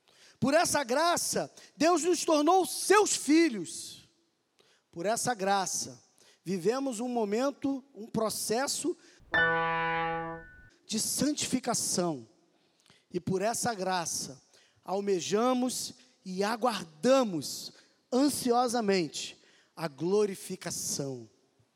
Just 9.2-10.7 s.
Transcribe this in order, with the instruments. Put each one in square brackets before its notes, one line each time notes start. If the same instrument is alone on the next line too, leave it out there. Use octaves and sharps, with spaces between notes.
[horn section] E3 [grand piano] F#6 A6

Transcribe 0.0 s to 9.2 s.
Por essa graça Deus nos tornou seus filhos. Por essa graça vivemos um momento, um processo